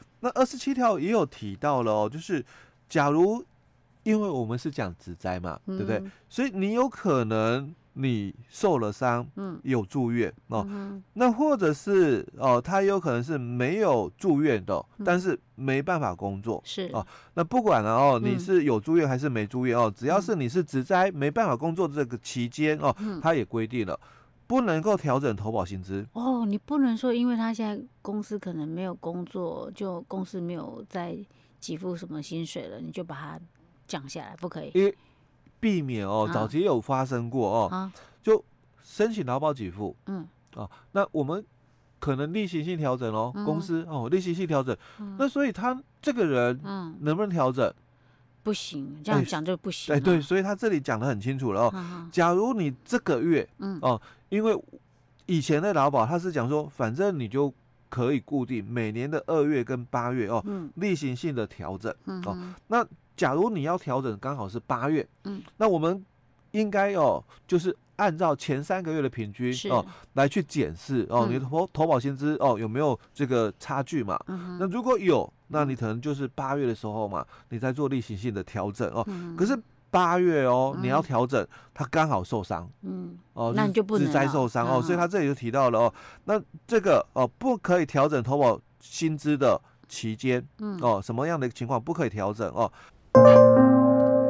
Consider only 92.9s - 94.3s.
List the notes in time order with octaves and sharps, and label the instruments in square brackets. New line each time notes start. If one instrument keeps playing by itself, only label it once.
[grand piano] A#2 [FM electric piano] C5
[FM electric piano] D5
C5
[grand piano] C4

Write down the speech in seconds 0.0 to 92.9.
那二十七条也有提到了哦，就是假如因为我们是讲职灾嘛，嗯、对不对？所以你有可能你受了伤，嗯，有住院哦。嗯、那或者是哦，他有可能是没有住院的，嗯、但是没办法工作是哦。那不管了哦，你是有住院还是没住院哦，只要是你是职灾没办法工作这个期间哦，他也规定了。不能够调整投保薪资。哦，你不能说，因为他现在公司可能没有工作，就公司没有再给付什么薪水了，你就把它降下来，不可以？因避免哦，早期有发生过哦，啊、就申请劳保给付，嗯，哦，那我们可能例行性调整哦，嗯、公司哦例行性调整，嗯、那所以他这个人能不能调整？不行，这样讲就不行。哎，对，所以他这里讲的很清楚了哦。嗯、假如你这个月，嗯哦，因为以前的劳保他是讲说，反正你就可以固定每年的二月跟八月哦，嗯、例行性的调整、嗯、哦。那假如你要调整刚好是八月，嗯，那我们应该哦，就是。按照前三个月的平均哦来去检视哦，你的投投保薪资哦有没有这个差距嘛？嗯、那如果有，那你可能就是八月的时候嘛，你在做例行性的调整哦。嗯、可是八月哦，嗯、你要调整，他刚好受伤，嗯哦，那你就不能再受伤哦。所以他这里就提到了哦，那这个哦不可以调整投保薪资的期间，嗯哦，什么样的情况不可以调整哦？